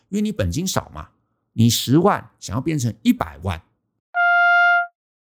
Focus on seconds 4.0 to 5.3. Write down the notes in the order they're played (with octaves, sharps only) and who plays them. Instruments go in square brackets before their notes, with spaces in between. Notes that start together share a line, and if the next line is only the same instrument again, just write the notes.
[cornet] F5